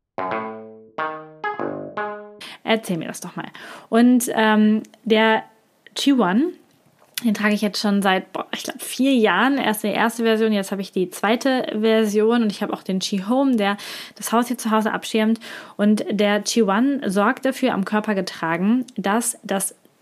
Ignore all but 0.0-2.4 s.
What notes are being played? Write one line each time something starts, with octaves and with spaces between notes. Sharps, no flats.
F#2
A2
D#3
G#4
G1
G#3